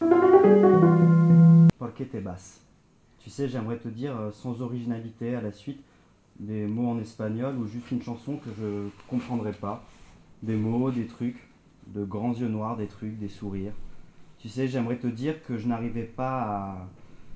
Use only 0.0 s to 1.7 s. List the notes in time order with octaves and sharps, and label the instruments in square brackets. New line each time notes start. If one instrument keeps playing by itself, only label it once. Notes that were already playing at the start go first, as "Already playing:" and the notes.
[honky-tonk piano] E4
F4
F#4
G4
[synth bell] G3 [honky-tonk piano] G#4
[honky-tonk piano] F#4
[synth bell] E3
[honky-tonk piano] F4
[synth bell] E3
E3